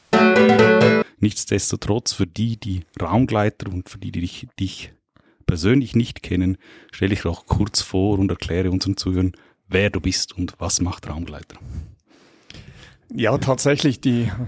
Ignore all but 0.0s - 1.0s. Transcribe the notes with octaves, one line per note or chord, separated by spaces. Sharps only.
F#3 A3
G3 B3
B3
F#3 A3
E3 G3